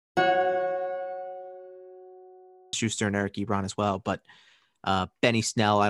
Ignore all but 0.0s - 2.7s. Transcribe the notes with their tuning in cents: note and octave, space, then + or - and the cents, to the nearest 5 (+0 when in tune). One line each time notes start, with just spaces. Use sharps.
F#4 +0 C#5 -15 F#5 -25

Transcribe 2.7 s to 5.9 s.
Schuster and Eric Ebron as well. But uh, Benny Snell, I